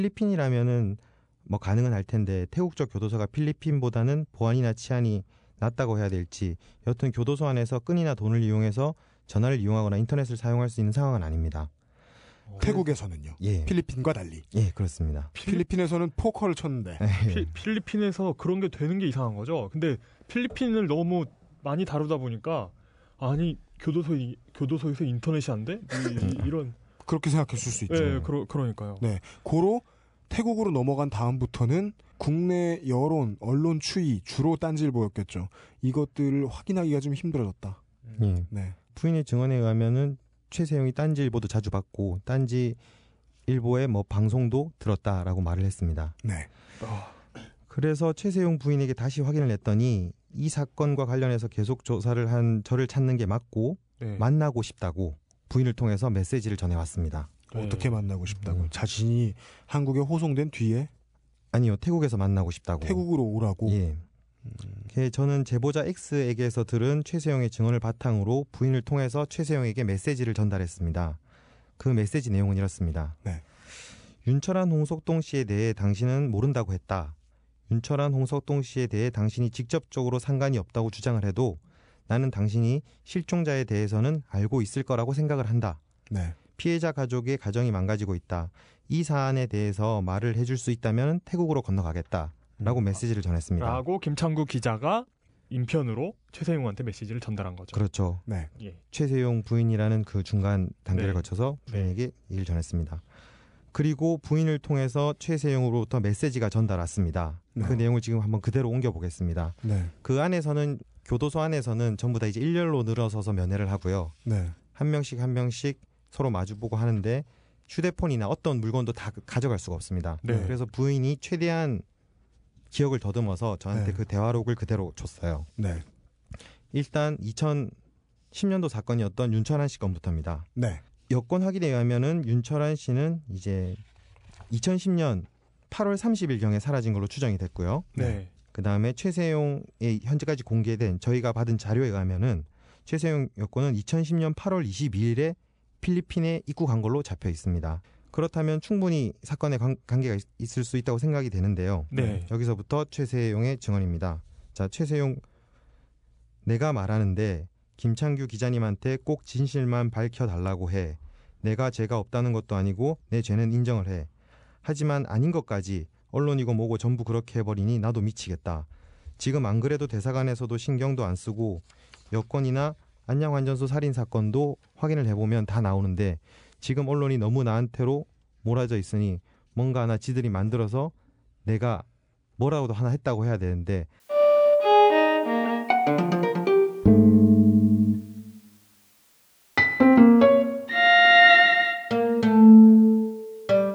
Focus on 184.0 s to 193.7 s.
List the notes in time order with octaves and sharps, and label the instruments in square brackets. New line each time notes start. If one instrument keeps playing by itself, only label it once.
[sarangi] D5
G#4
D#4
A#3
[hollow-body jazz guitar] F#5
D3
F3
F3
A#4
F3
G4
[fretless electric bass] G#2 A3
[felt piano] B6
C4
A#3
C#5
[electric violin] F5 A#6
[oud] A#3
A3
G3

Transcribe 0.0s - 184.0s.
필리핀이라면은 뭐 가능은 할 텐데 태국적 교도소가 필리핀보다는 보안이나 치안이 낫다고 해야 될지 여튼 교도소 안에서 끈이나 돈을 이용해서 전화를 이용하거나 인터넷을 사용할 수 있는 상황은 아닙니다. 태국에서는요. 예, 필리핀과 달리. 예 그렇습니다. 필리핀에서는 포커를 쳤는데. 예. 필- 필리핀에서 그런 게 되는 게 이상한 거죠. 근데 필리핀을 너무 많이 다루다 보니까 아니 교도소 교도소에서 인터넷이 안 돼? 이, 런 그렇게 생각했을 수 있죠. 예, 그러, 그러니까요. 네. 고로 태국으로 넘어간 다음부터는 국내 여론, 언론 추이, 주로 딴질 보였겠죠. 이것들을 확인하기가 좀 힘들어졌다. 예. 네. 부인의 증언에 의하면은 최세용이 딴지 일보도 자주 받고 딴지 일보의 뭐 방송도 들었다라고 말을 했습니다. 네. 그래서 최세용 부인에게 다시 확인을 했더니 이 사건과 관련해서 계속 조사를 한 저를 찾는 게 맞고 네. 만나고 싶다고 부인을 통해서 메시지를 전해왔습니다. 어떻게 만나고 싶다고 음. 자신이 한국에 호송된 뒤에 아니요, 태국에서 만나고 싶다고. 태국으로 오라고. 예. 예, 저는 제보자 X에게서 들은 최세용의 증언을 바탕으로 부인을 통해서 최세용에게 메시지를 전달했습니다. 그 메시지 내용은 이렇습니다. 네. 윤철한 홍석동 씨에 대해 당신은 모른다고 했다. 윤철한 홍석동 씨에 대해 당신이 직접적으로 상관이 없다고 주장을 해도 나는 당신이 실종자에 대해서는 알고 있을 거라고 생각을 한다. 네. 피해자 가족의 가정이 망가지고 있다. 이 사안에 대해서 말을 해줄 수 있다면 태국으로 건너가겠다. 라고 메시지를 전했습니다. 라고 김창구 기자가 인편으로 최세용한테 메시지를 전달한 거죠. 그렇죠. 네. 예. 최세용 부인이라는 그 중간 단계를 네. 거쳐서 부인에게 얘기를 전했습니다. 그리고 부인을 통해서 최세용으로부터 메시지가 전달 왔습니다. 네. 그 내용을 지금 한번 그대로 옮겨 보겠습니다. 네. 그 안에서는 교도소 안에서는 전부 다 이제 일렬로 늘어서서 면회를 하고요. 네. 한 명씩 한 명씩 서로 마주보고 하는데 휴대폰이나 어떤 물건도 다 가져갈 수가 없습니다. 네. 그래서 부인이 최대한 기억을 더듬어서 저한테 네. 그 대화록을 그대로 줬어요. 네. 일단 2010년도 사건이었던 윤철한 씨 건부터입니다. 네. 여권 확인에 의하면은 윤철한 씨는 이제 2010년 8월 30일 경에 사라진 걸로 추정이 됐고요. 네. 그 다음에 최세용의 현재까지 공개된 저희가 받은 자료에 의하면은 최세용 여권은 2010년 8월 22일에 필리핀에 입국한 걸로 잡혀 있습니다. 그렇다면 충분히 사건에 관, 관계가 있, 있을 수 있다고 생각이 되는데요. 네. 여기서부터 최세용의 증언입니다. 자, 최세용 내가 말하는데 김창규 기자님한테 꼭 진실만 밝혀달라고 해. 내가 죄가 없다는 것도 아니고 내 죄는 인정을 해. 하지만 아닌 것까지 언론이고 뭐고 전부 그렇게 해버리니 나도 미치겠다. 지금 안 그래도 대사관에서도 신경도 안 쓰고 여권이나 안양환전소 살인 사건도 확인을 해보면 다 나오는데 지금 언론이 너무 나한테로 몰아져 있으니 뭔가 하나 지들이 만들어서 내가 뭐라고도 하나 했다고 해야 되는데